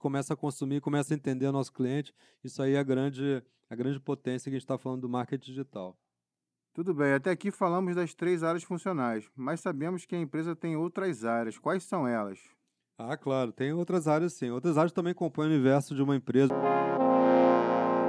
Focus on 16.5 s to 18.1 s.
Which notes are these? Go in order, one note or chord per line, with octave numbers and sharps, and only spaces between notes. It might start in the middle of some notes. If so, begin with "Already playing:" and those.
Already playing: C#3 F3 G#3 C4
F4 G#4
A#2 F3 G#3 C4
C4